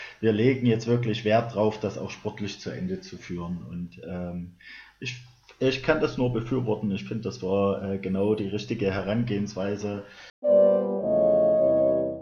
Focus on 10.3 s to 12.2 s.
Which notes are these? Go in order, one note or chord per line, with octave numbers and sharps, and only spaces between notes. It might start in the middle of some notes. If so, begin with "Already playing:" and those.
A#2 G3 B3 C5 D5
E2 C#3 F3 A3 C#5 D#5
E2 C3 E3 G3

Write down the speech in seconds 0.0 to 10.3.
wir legen jetzt wirklich Wert drauf, das auch sportlich zu Ende zu führen. Und ähm, ich, ich kann das nur befürworten. Ich finde, das war äh, genau die richtige Herangehensweise.